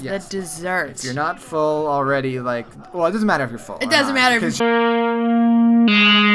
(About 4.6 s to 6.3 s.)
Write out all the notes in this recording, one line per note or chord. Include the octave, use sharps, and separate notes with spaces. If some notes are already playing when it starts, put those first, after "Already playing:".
Already playing: A#3
G#3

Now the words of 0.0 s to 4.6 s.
Yes. the dessert. If you're not full already, like, well, it doesn't matter if you're full. It doesn't matter because